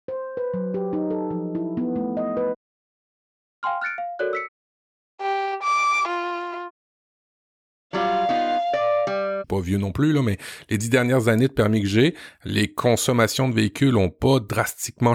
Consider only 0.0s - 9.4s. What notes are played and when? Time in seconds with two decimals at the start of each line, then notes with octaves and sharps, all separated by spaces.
0.08 C5
0.37 B4
0.54 F#3
0.74 G4
0.93 D#4
1.10 A4
1.31 F3
1.55 E4
1.77 B3
1.96 A3
2.17 D#5
2.37 B4
3.63 F5 G5 G#5 C6 F6
3.81 F6 F#6 A6 C#7 D7
3.98 F5
4.19 F#4 A4 A#4 C#5 D5 F#6
4.33 E6 B6 C#7
5.22 G4
5.63 D6
6.08 F4
7.93 F#3 G3 F4 F5
8.29 B3 D#4 F4
8.73 D5
9.07 G3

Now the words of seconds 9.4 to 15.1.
pas vieux non plus, là, mais les dix dernières années de permis que j'ai, les consommations de véhicules ont pas drastiquement